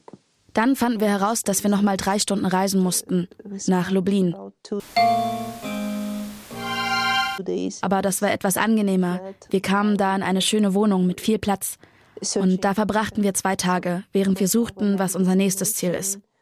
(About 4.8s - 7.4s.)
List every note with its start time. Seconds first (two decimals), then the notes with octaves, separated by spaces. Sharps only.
4.97 A#2 A3 F5 D6
5.63 G#3 C4 G5
6.51 A#1 G5 C6 F6